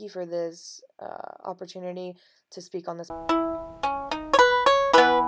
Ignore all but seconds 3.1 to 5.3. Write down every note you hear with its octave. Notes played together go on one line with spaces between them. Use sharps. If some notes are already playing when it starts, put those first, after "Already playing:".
Already playing: E3
E4
C#4
D#4
C#5
B4
C#5
E3 B3 B4